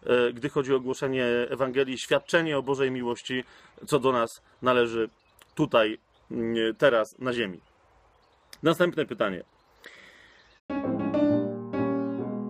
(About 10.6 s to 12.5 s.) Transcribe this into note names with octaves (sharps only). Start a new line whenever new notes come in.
C#4
A2 F3 G#3 C4
C#4
D4
A#2 G3
A#2 G3 C#4
B2 G#3